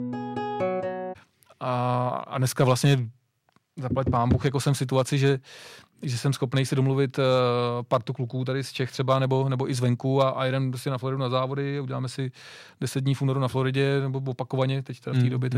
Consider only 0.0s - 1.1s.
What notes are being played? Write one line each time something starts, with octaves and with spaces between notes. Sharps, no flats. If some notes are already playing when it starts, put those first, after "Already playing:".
Already playing: B2 B3
G#4
G#4
F#3
F#3